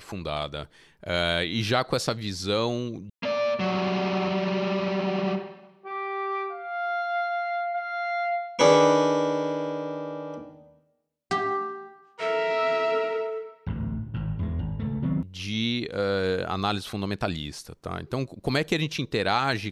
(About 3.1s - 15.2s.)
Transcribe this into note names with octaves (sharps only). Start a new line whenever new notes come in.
A#3 D5
F#3 G3
G4
F5
F5
D#3 D4 G#4 B4 C#6
G4
A4 A#4 E5
A1 D2 G#2
G#1 G#2
E2 G#3
G#1
C#2 A3
D#3 F#3 B3 C4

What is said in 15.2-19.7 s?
de é, análise fundamentalista. Tá? Então, como é que a gente interage,